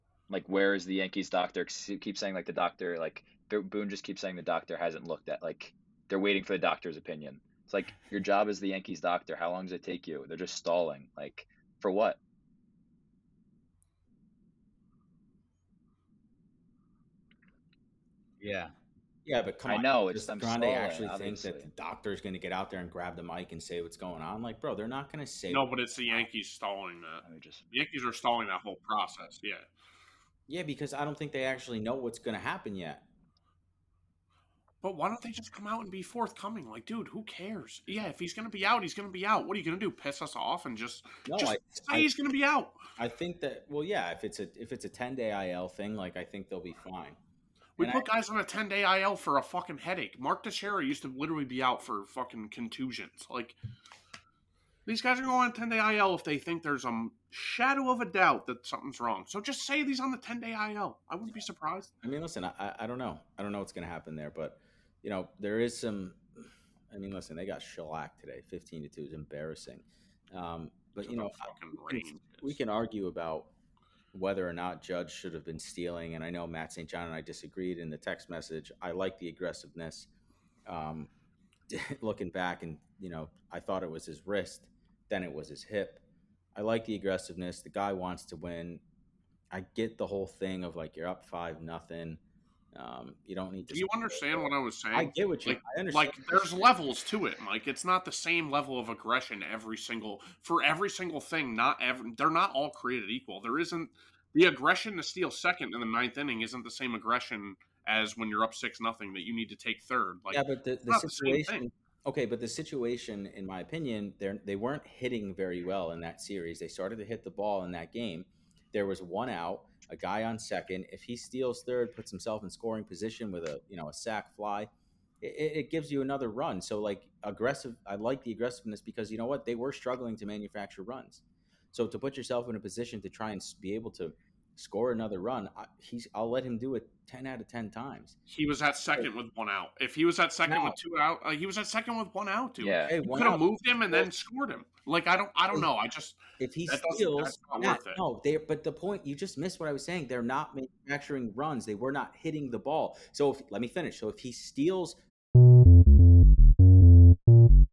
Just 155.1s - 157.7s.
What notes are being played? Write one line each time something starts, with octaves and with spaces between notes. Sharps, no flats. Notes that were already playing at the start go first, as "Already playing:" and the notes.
B2
F2
C#2
F2
G1
D#1
F#2
F2
A#2
F#1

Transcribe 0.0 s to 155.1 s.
Like, where is the Yankees doctor? Keep saying like the doctor, like Boone just keeps saying the doctor hasn't looked at. Like, they're waiting for the doctor's opinion. It's like your job is the Yankees doctor. How long does it take you? They're just stalling. Like, for what? Yeah. Yeah, but come I on. know, it's Does them Grande stalling, actually think obviously. that the doctor's going to get out there and grab the mic and say what's going on? Like, bro, they're not going to say. No, but it's the Yankees stalling that. I just The Yankees are stalling that whole process. Yeah. Yeah, because I don't think they actually know what's going to happen yet. But why don't they just come out and be forthcoming? Like, dude, who cares? Yeah, if he's going to be out, he's going to be out. What are you going to do? Piss us off and just No, just I, say I, he's going to be out? I think that. Well, yeah, if it's a if it's a ten day IL thing, like I think they'll be fine. We And put guys on a 10 day IL for a fucking headache. Mark Teixeira used to literally be out for fucking contusions. Like, these guys are going on 10 day IL if they think there's a shadow of a doubt that something's wrong. So just say these on the 10 day IL. I wouldn't be surprised. I mean, listen, I, I don't know. I don't know what's going to happen there, but you know, there is some. I mean, listen, they got shellacked today, fifteen to two, is embarrassing. Um, but you know, we can, we can argue about whether or not Judge should have been stealing, and I know Matt St. John and I disagreed in the text message. I like the aggressiveness. Um, looking back, and you know, I thought it was his wrist, then it was his hip. I like the aggressiveness. The guy wants to win. I get the whole thing of like you're up five nothing. Um, you don't need to. Do you understand what I was saying? I get what you. Like- I understand. like there's levels to it mike it's not the same level of aggression every single for every single thing not every they're not all created equal there isn't the aggression to steal second in the ninth inning isn't the same aggression as when you're up six nothing that you need to take third like yeah, but the, the not the situation. okay, but the situation, in my opinion, they they weren't hitting very well in that series. They started to hit the ball in that game. There was one out, a guy on second. If he steals third, puts himself in scoring position with a you know a sac fly, it, it gives you another run. So like aggressive, I like the aggressiveness because you know what they were struggling to manufacture runs. So to put yourself in a position to try and be able to score another run, I, he's I'll let him do it ten out of ten times. he was at second with one out if he was at second No. with two out uh, he was at second with one out dude yeah. Hey, you could have moved him and then scored him like i don't i don't know i just If he That steals, that's not worth no, they. But the point you just missed what I was saying. They're not manufacturing runs. They were not hitting the ball. So if, let me finish. So if he steals